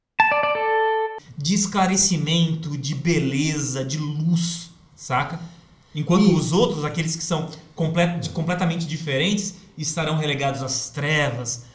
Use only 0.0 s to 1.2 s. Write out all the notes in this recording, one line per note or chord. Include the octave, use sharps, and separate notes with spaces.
A5
D5
D5
A4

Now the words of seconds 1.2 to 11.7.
de esclarecimento, de beleza, de luz, saca? Enquanto E- os outros, aqueles que são comple- de- completamente diferentes, estarão relegados às trevas,